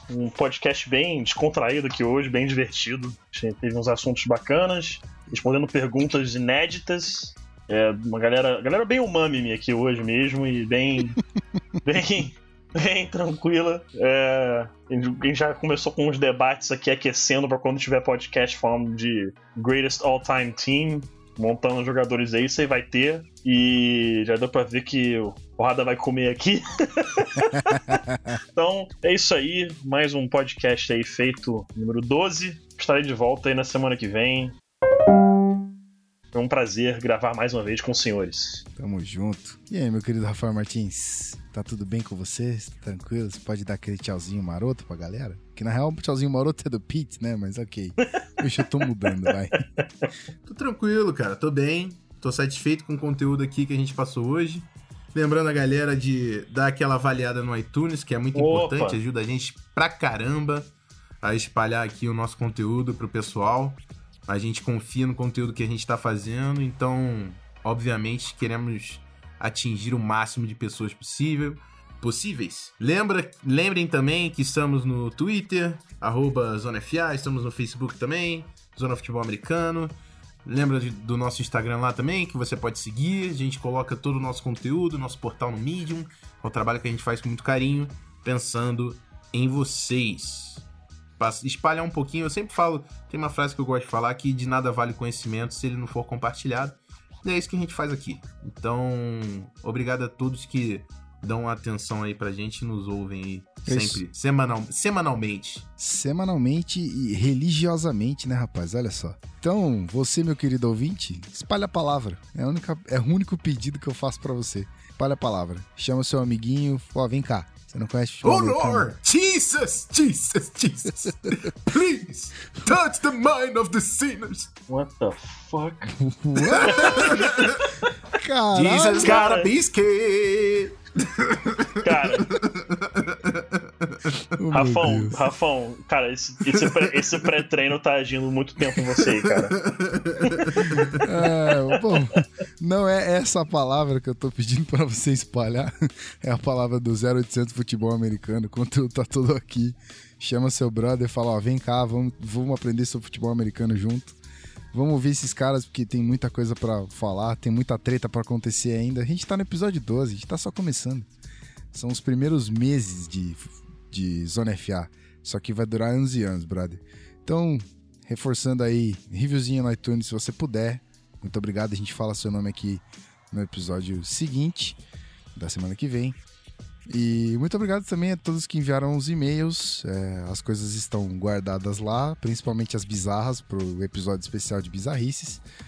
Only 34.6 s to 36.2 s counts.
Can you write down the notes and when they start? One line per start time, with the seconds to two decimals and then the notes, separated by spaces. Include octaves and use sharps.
34.82 C5
34.91 C#5
35.00 D#5
35.07 G3 F5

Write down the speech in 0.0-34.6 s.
Um podcast bem descontraído aqui hoje, bem divertido. A gente teve uns assuntos bacanas, respondendo perguntas inéditas. É, uma galera, galera bem umami aqui hoje mesmo e bem, bem bem tranquila. É, a gente já começou com os debates aqui aquecendo para quando tiver podcast falando de Greatest All-Time Team, montando jogadores aí, você vai ter. E já deu pra ver que o Porrada vai comer aqui. então, é isso aí. Mais um podcast aí feito, número 12. Estarei de volta aí na semana que vem.